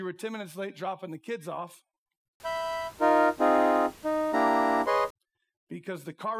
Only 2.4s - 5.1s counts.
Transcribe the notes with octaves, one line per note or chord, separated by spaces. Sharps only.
E5 B5 G6
D#4 F4 A#4
C4 D#4 F4 G#4
D#4
A#3 D4 E4 G4 A#5
G#4 B4 C#5 D#5 C6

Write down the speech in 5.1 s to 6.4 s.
because the car